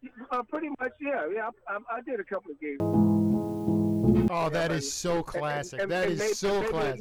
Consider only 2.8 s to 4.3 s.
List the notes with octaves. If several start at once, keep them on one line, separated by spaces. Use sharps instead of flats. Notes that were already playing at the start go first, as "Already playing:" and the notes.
Already playing: G#2 E3 G#3
G#2 E3 G#3
G#2 E3 G#3
G#2 E3 G#3
B1 A2 F3 G#3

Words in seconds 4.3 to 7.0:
Oh, that is that them, is and- so and- classic. and- That and is maybe, so maybe, classic.